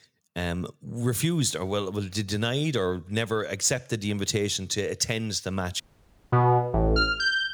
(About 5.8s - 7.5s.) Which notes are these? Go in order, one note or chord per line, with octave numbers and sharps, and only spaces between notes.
B2
A1
F6
G6